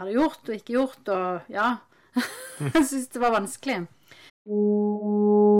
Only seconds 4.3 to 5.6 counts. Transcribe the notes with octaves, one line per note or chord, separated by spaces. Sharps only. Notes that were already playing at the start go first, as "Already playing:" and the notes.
G#3
G#3